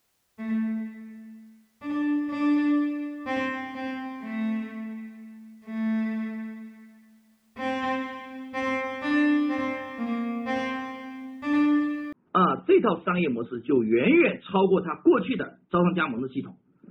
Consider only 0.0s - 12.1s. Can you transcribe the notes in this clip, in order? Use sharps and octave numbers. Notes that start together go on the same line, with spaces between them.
A3
D4
D4
C4
C4
A3
A3
C4
C4
D4
C4
A#3
C4
D4